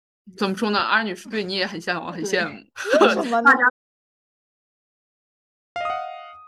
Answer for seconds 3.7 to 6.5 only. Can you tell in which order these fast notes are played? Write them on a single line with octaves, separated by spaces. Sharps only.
F5 D#5 D#6 F#5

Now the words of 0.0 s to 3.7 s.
怎么说呢？二女士对你也很向往，很羡慕。为什么呢大家？